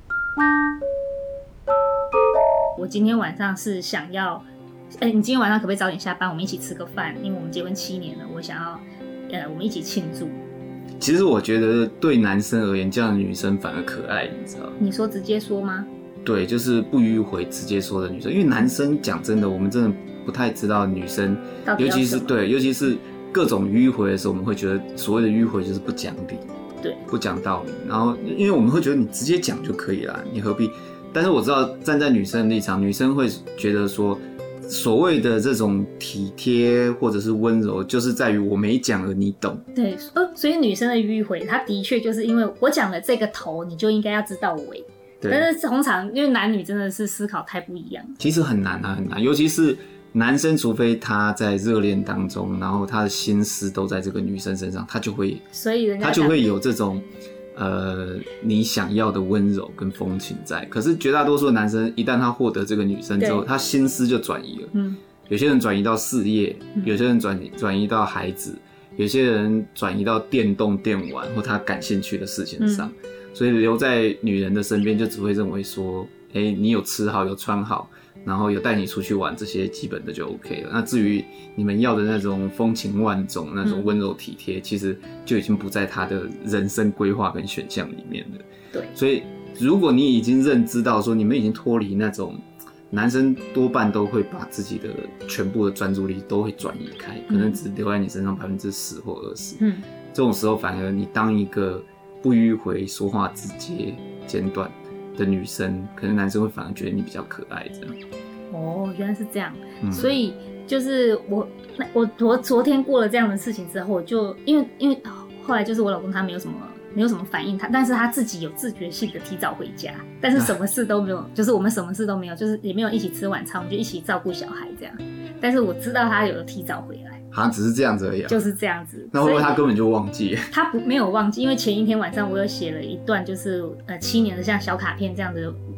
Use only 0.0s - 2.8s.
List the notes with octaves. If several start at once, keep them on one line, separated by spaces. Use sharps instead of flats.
F6
D4 A5 D6 G6 A#6
C#5
C#5 A5 E6
A4 C5 A#5 D6 D#6 D#7
C#5 D#5 E5 A5 A#5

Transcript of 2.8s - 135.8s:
我今天晚上是想要，哎，你今天晚上可不可以早点下班，我们一起吃个饭？因为我们结婚七年了，我想要，呃，我们一起庆祝。其实我觉得对男生而言，这样的女生反而可爱，你知道？你说直接说吗？对，就是不迂回，直接说的女生。因为男生讲真的，我们真的不太知道女生，尤其是对，尤其是各种迂回的时候，我们会觉得所谓的迂回就是不讲理，对，不讲道理。然后，因为我们会觉得你直接讲就可以了，你何必？但是我知道站在女生的立场，女生会觉得说，所谓的这种体贴或者是温柔，就是在于我没讲而你懂。对，所以女生的迂回，她的确就是因为我讲了这个头，你就应该要知道尾。但是通常，因为男女真的是思考太不一样。其实很难啊，很难，尤其是男生，除非他在热恋当中，然后他的心思都在这个女生身上，他就会，所以人家他就会有这种呃你想要的温柔跟风情在。可是绝大多数男生，一旦他获得这个女生之后，他心思就转移了。嗯，有些人转移到事业，有些人转转移到孩子，有些人转移到电动电玩或他感兴趣的事情上。嗯所以留在女人的身边，就只会认为说，哎、欸，你有吃好，有穿好，然后有带你出去玩，这些基本的就 OK 了。那至于你们要的那种风情万种、那种温柔体贴，嗯、其实就已经不在他的人生规划跟选项里面了。对。所以，如果你已经认知到说，你们已经脱离那种男生多半都会把自己的全部的专注力都会转移开，可能只留在你身上百分之十或二十。嗯。这种时候，反而你当一个。不迂回、说话直接、简短的女生，可能男生会反而觉得你比较可爱，这样。哦，原来是这样。嗯、所以就是我，我我昨天过了这样的事情之后，我就因为因为后来就是我老公他没有什么没有什么反应，他但是他自己有自觉性的提早回家，但是什么事都没有，啊、就是我们什么事都没有，就是也没有一起吃晚餐，我们就一起照顾小孩这样。但是我知道他有提早回来。好像只是这样子而已，啊，就是这样子。那会不会他根本就忘记？他不没有忘记，因为前一天晚上我有写了一段，就是呃七年的像小卡片这样的